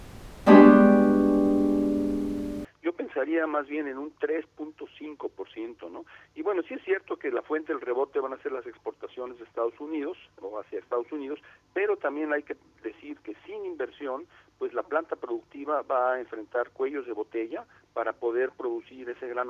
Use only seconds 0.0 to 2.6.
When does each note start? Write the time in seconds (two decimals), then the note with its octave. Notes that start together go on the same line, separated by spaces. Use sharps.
0.46 G3 G#3 B3 D4 F#4 G4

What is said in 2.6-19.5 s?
yo pensaría más bien en un 3.5%, ¿no? Y bueno, sí es cierto que la fuente del rebote van a ser las exportaciones de Estados Unidos o hacia Estados Unidos, pero también hay que decir que sin inversión, pues la planta productiva va a enfrentar cuellos de botella para poder producir ese gran